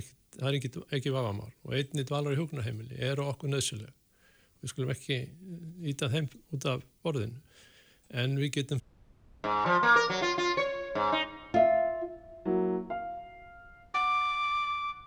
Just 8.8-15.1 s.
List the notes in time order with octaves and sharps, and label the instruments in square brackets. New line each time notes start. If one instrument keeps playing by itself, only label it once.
[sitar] G#2
F3
A#3
A#4
F#3
F4
F4
C#5
G#2
D#4
[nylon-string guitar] F4 E5
[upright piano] F#3 A#3 E4
F5
[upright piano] F#5 [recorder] D6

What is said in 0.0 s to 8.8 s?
ekki, það er ekki, ekki vafamál. Og einni dvalar í hjókunarheimili eru okkur nöðsynlega við skulum ekki íta þeim út af borðinu. En við getum